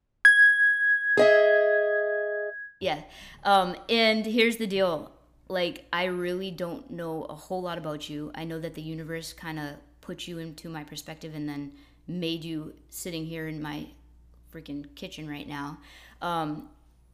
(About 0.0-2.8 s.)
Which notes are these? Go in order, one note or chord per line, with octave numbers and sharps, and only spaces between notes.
G#6
G#4 D#5 E5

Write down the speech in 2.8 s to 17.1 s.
Yeah, um, and here's the deal. Like, I really don't know a whole lot about you. I know that the universe kind of put you into my perspective and then made you sitting here in my freaking kitchen right now. Um,